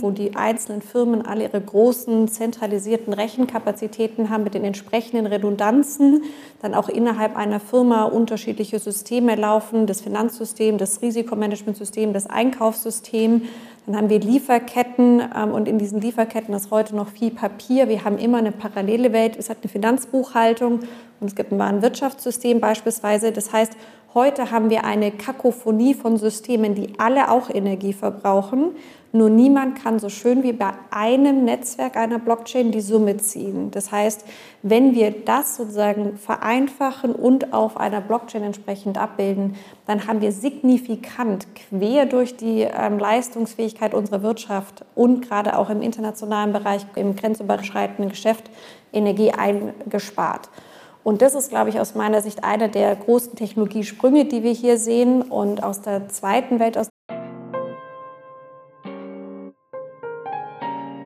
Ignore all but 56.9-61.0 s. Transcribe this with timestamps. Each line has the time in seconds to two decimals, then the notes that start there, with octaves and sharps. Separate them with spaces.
57.09 C3 F3 A#3 E5
57.54 C5
58.85 G3 C#4 G4 A#4 C#5
59.73 C5
60.03 A#4
60.26 G5
60.32 G#5
60.62 C#3 G3 A#3 C#4 A#5